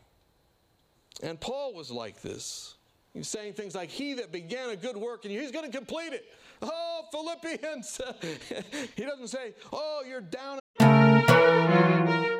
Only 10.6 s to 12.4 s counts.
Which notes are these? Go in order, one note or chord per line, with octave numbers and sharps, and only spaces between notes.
C#3 A3 A#4
E3 B4 C#5
F#3 F4
A#4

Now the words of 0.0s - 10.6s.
And Paul was like this. He's saying things like, He that began a good work in you, he's going to complete it. Oh, Philippians. he doesn't say, Oh, you're down.